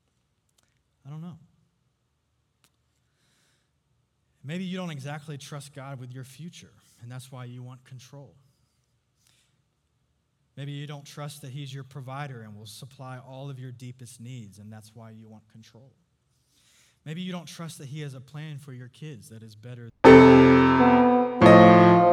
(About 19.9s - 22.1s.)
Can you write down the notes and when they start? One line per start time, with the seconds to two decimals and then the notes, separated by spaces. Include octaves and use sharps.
20.04 F2 C3 A4
20.80 B3
21.42 A2 F3 D#5